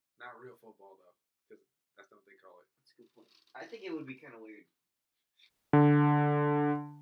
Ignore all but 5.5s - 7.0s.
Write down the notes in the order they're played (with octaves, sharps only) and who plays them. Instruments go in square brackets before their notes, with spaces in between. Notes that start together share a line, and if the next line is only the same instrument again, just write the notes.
[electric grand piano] D3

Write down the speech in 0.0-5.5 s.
Not real football though, because that's not what they call it. that's a good point. I think it would be kind of weird